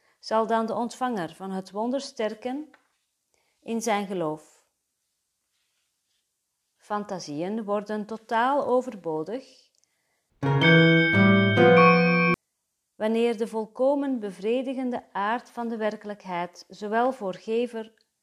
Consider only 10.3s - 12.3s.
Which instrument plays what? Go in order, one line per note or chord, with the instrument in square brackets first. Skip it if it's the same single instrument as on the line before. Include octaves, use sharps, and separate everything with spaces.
[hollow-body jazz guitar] C#3 A#4
[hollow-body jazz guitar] E3 [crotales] G6 C#7 G7
[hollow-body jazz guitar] A2 G3
F3 B3
[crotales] C#6 D7